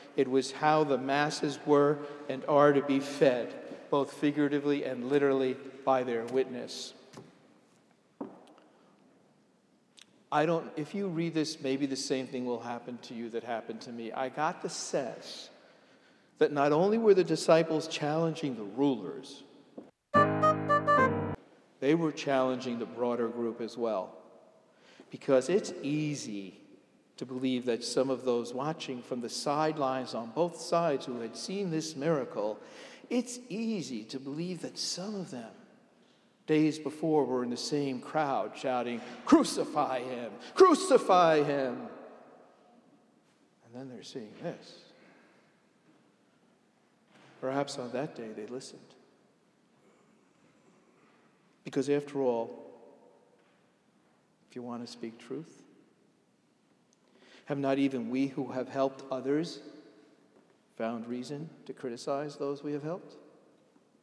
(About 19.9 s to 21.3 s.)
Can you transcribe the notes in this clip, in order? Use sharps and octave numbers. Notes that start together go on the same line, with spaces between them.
G#1 G#2 D#3 G#3 D5
D#5
D5
D5
G1 G2 D#3 A#3 C5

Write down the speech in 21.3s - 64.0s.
they were challenging the broader group as well. Because it's easy to believe that some of those watching from the sidelines on both sides who had seen this miracle, it's easy to believe that some of them, days before, were in the same crowd shouting, Crucify him! Crucify him! And then they're seeing this. Perhaps on that day they listened. Because after all, if you want to speak truth, have not even we who have helped others found reason to criticize those we have helped?